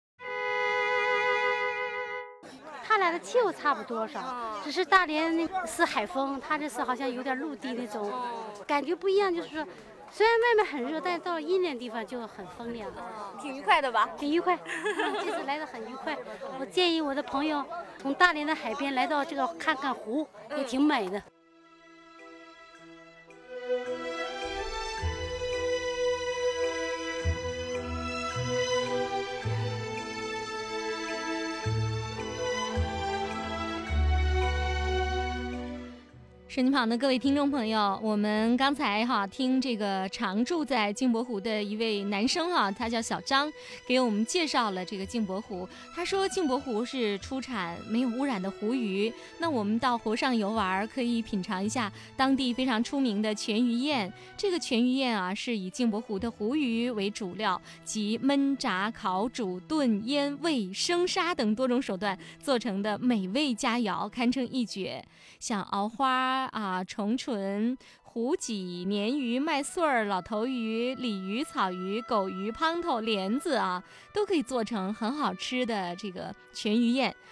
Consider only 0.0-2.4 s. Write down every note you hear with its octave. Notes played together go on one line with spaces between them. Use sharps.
G#4 B4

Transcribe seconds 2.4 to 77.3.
它俩的气候差不多少，只是大连那是海风，它这是好像有点陆地那种，感觉不一样。就是说，虽然外面很热，但是到了阴凉地方就很风凉。挺愉快的吧？挺愉快，这次来的很愉快。我建议我的朋友从大连的海边来到这个看看湖，也挺美的。手机旁的各位听众朋友，我们刚才哈听这个常住在镜泊湖的一位男生哈，他叫小张，给我们介绍了这个镜泊湖。他说镜泊湖是出产没有污染的湖鱼，那我们到湖上游玩，可以品尝一下当地非常出名的全鱼宴。这个全鱼宴啊，是以镜泊湖的湖鱼为主料，及焖、炸、烤、煮、炖、腌、煨、生杀等多种手段做成的美味佳肴，堪称一绝。像熬花。啊，虫唇、虎脊、鲶鱼、麦穗儿、老头鱼、鲤鱼、草鱼、狗鱼、胖头、莲子啊，都可以做成很好吃的这个全鱼宴。